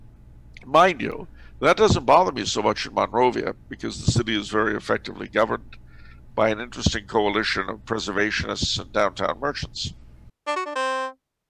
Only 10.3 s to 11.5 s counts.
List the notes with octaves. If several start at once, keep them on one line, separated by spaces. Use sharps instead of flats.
D4
F#4
D4
C4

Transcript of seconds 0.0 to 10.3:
mind you, that doesn't bother me so much in Monrovia because the city is very effectively governed by an interesting coalition of preservationists and downtown merchants,